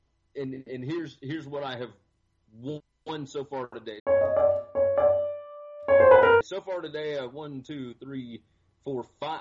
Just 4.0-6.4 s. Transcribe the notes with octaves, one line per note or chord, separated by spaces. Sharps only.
C#5
D#5
D5
C#5
D5
C#5
C5
B4
A#4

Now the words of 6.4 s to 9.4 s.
So far today, I have one, two, three, four, five.